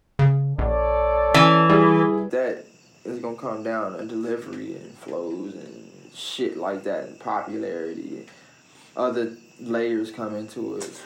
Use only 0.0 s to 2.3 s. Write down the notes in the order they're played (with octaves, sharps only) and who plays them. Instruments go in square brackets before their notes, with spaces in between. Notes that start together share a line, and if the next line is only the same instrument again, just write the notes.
[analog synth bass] C#3
[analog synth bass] A#1 [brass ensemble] A4 C#5 D5
[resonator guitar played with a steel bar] E3 [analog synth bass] C#4
[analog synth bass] G3 [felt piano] E4 G#4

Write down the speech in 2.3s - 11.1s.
that, it's gonna come down to delivery and flows and shit like that, and popularity. Other layers come into it.